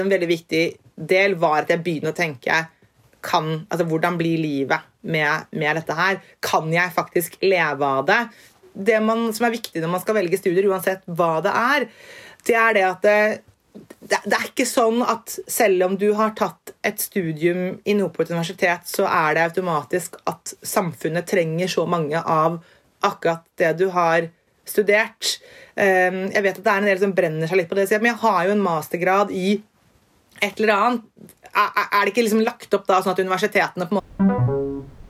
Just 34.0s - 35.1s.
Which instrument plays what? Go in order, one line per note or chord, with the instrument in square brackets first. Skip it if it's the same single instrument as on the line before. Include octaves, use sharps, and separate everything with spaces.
[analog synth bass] G3
B3
B2
C#3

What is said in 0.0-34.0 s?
en veldig viktig del var at jeg begynte å tenke kan, altså Hvordan blir livet med, med, dette her? Kan jeg faktisk leve av det? Det man, som er viktig når man skal velge studier, uansett hva det er, det er det at det, det, det, er ikke sånn at selv om du har tatt et studium i Nordport universitet, så er det automatisk at samfunnet trenger så mange av akkurat det du har studert. Ehm, jeg vet at det er en del som brenner seg litt på det, men jeg har jo en mastergrad i et eller annet er det ikke liksom lagt opp da sånn at universitetene på en